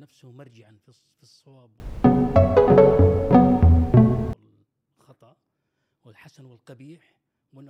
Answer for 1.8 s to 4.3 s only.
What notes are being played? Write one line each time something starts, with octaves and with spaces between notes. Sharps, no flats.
C#3 F#3 B3
F#2 C#5 E5
G#4 B4
C#3 F#3 B3
A4 C#5
F#2
C#3 F#3 B3
E2
B2 A3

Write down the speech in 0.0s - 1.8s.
نفسه مرجعا في الصواب